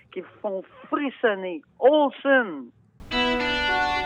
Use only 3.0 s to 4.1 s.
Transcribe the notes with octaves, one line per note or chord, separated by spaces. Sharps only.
B3 E4
D4
F#4